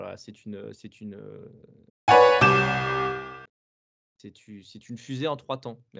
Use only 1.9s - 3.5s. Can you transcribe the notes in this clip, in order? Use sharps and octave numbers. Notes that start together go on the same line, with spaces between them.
B4 C#5 D5 F#5 G#5
C2 D6 G6 E7